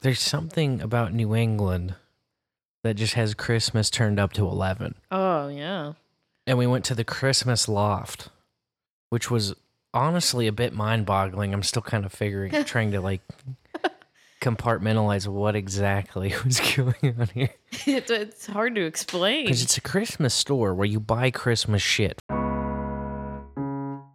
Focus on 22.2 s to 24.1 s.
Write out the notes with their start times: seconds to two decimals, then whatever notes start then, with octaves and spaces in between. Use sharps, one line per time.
22.29 C#2 B3 C#6
23.57 C#3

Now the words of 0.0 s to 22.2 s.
there's something about New England that just has Christmas turned up to 11. Oh yeah. And we went to the Christmas loft, which was honestly a bit mind-boggling. I'm still kind of figuring trying to like compartmentalize what exactly was going on here. it's, it's hard to explain. Because it's a Christmas store where you buy Christmas shit